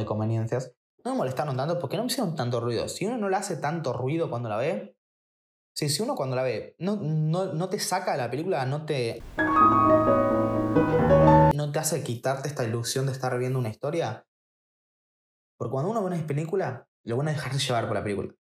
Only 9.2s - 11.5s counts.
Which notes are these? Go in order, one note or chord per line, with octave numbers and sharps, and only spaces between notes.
D#4 G#6
C#6
A2 D#6
C#6
D#4
D#5
B3 C#5
A2
D#4
D#3 B4
B4
D#2
C#5
D#4
A5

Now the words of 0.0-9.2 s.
de conveniencias. No me molestaron tanto porque no me hicieron tanto ruido. Si uno no le hace tanto ruido cuando la ve, Sí, si uno cuando la ve no, no, te saca de la película, no te,